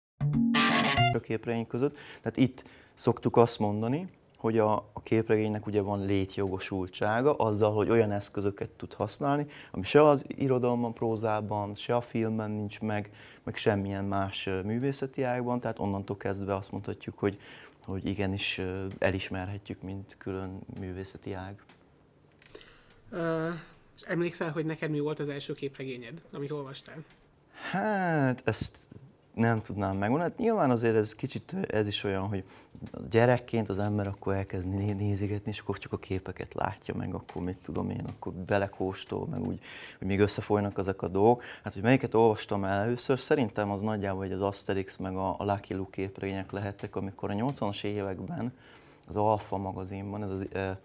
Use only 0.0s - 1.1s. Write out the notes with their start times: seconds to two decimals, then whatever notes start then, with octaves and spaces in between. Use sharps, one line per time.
0.21 D3
0.33 A#3 C#4
0.55 D3 G3
0.69 D#2 A2
0.84 A2 C#3
0.97 B2 F5